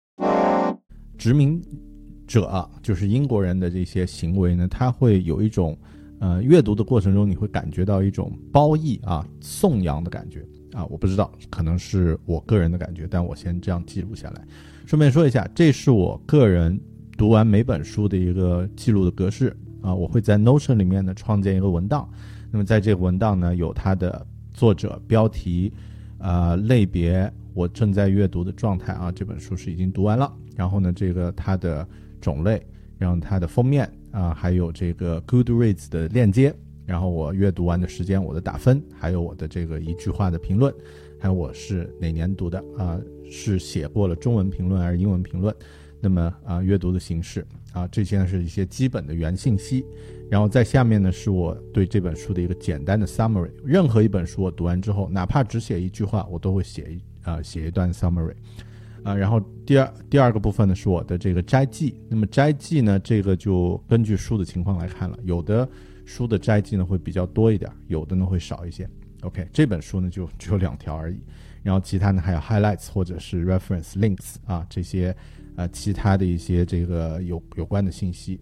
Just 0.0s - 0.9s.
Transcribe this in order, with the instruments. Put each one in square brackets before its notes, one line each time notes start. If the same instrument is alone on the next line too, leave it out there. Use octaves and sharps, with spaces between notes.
[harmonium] F#3 G#3 A#3 C4 D4 F#4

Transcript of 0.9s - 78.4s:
殖民者，就是英国人的这些行为呢，他会有一种呃阅读的过程中，你会感觉到一种褒义啊、颂扬的感觉啊。我不知道，可能是我个人的感觉，但我先这样记录下来。顺便说一下，这是我个人读完每本书的一个记录的格式。啊，我会在 Notion 里面呢创建一个文档，那么在这个文档呢有它的作者、标题、啊类别、我正在阅读的状态。啊，这本书是已经读完了，然后呢这个它的种类，然后它的封面啊，还有这个 Goodreads 的链接，然后我阅读完的时间、我的打分，还有我的这个一句话的评论，还有我是哪年读的。啊。是写过了中文评论还是英文评论？那么啊，阅读的形式啊，这些呢是一些基本的原信息。然后在下面呢，是我对这本书的一个简单的 summary。任何一本书我读完之后，哪怕只写一句话，我都会写一啊写一段 summary。啊，然后第二第二个部分呢是我的这个摘记。那么摘记呢，这个就根据书的情况来看了。有的书的摘记呢会比较多一点，有的呢会少一些。OK，这本书呢就只有两条而已。然后其他呢还有 highlights 或者是 reference links 啊这些，呃其他的一些这个有有关的信息。